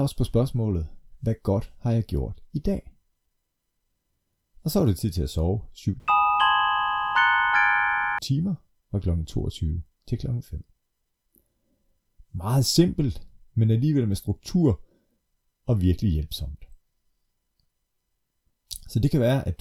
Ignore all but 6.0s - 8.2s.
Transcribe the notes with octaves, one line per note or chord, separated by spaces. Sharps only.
G#5 B5 D#6 E7
A5 C6 G#6 F#7 G7
A#5 C6 F#6 A6 C#7 G7
G#5 F6 G#6 A6 D7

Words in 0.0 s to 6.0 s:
også på spørgsmålet, hvad godt har jeg gjort i dag? Og så var det tid til at sove 7